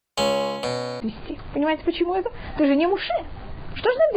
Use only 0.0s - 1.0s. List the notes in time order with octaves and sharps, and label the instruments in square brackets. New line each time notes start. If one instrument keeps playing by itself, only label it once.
[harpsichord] C#2 C#4
B2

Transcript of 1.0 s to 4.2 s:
вести. Понимаете, почему это? Ты же не Муше. Что же нам